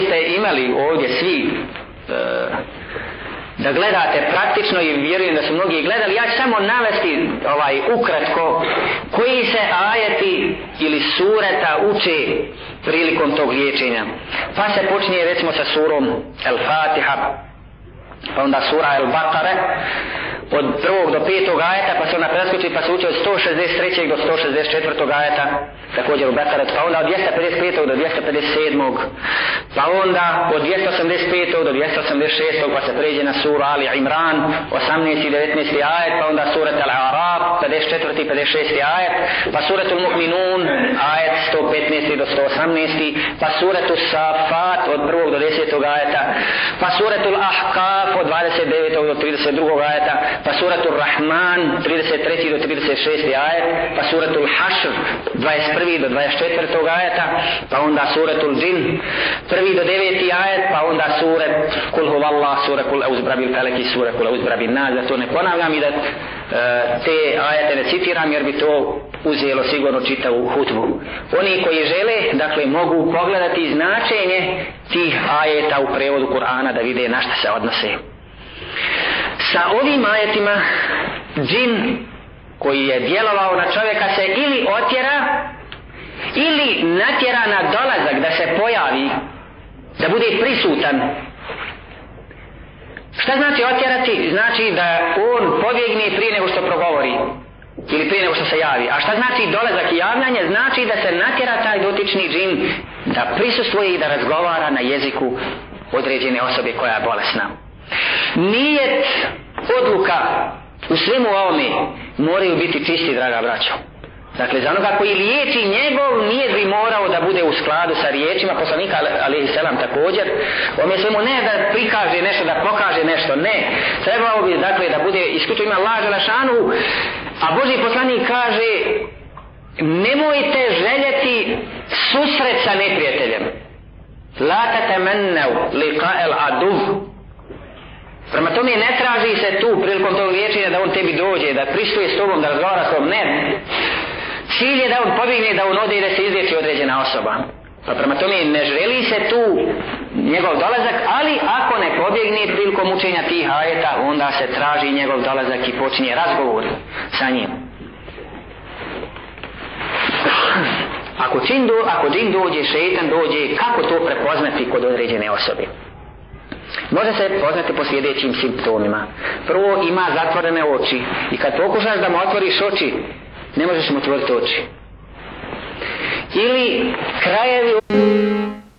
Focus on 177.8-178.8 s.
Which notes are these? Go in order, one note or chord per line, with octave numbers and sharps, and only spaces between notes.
G#3 A3 C4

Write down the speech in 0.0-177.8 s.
ste imali ovdje svi e, da gledate praktično i vjerujem da su mnogi gledali ja ću samo navesti ovaj ukratko koji se ajeti ili sureta uče prilikom tog liječenja pa se počinje recimo sa surom El Fatiha pa onda sura El Bakare od prvog do petog ajeta pa se ona preskoči pa se uče od 163. do 164. ajeta također u Bekaret, pa onda od 255. do 257. Pa onda od 285. do 286. pa se pređe na suru Ali Imran, 18. i 19. ajet, pa onda surat Al-Arab, 54. 56. ajet, pa surat Al-Mu'minun, ajet 115. do 118. pa surat Al-Safat od 1. do 10. ajeta, pa surat Al-Ahqaf od 29. do 32. ajeta, pa surat Al-Rahman, 33. do 36. ajet, pa surat Al-Hashr, 25. 21. do 24. ajeta, pa onda suratul džin, prvi do 9. ajet, pa onda sure kul huvalla, sure kul euzbrabil feleki, sure kul euzbrabil nas, da to ne ponavljam i da e, te ajete ne citiram jer bi to uzelo sigurno čitavu hutbu. Oni koji žele, dakle, mogu pogledati značenje tih ajeta u prevodu Kur'ana da vide na šta se odnose. Sa ovim ajetima džin koji je djelovao na čovjeka se ili otjera ili natjera na dolazak da se pojavi da bude prisutan. Šta znači otjerati? Znači da on pobjegne prije nego što progovori ili prije nego što se javi. A šta znači dolazak i javljanje? Znači da se natjera taj dotični džin da prisustuje i da razgovara na jeziku određene osobe koja je bolesna. Nijet odluka u svemu ovome moraju biti čisti draga braćo. Dakle, za onoga koji liječi njegov nije bi morao da bude u skladu sa riječima poslanika, alaihi selam također. On je svemu ne da prikaže nešto, da pokaže nešto, ne. Trebao bi, dakle, da bude iskuto ima laža na šanu, a Boži poslanik kaže nemojte željeti susret sa neprijateljem. La tatamannau liqa al aduv Prema tome ne traži se tu prilikom tog liječenja da on tebi dođe, da pristuje s tobom, da razgovara s tobom, ne. Cilj je da on pobjegne, da on ode i da se izliječi određena osoba. Pa prema tome ne želi se tu njegov dolazak, ali ako ne pobjegne prilikom učenja tih ajeta, onda se traži njegov dolazak i počinje razgovor sa njim. Ako čin do, ako džin dođe, šetan dođe, kako to prepoznati kod određene osobe? Može se poznati po sljedećim simptomima. Prvo ima zatvorene oči i kad pokušaš da mu otvoriš oči, ne možeš mu otvoriti oči. Ili krajevi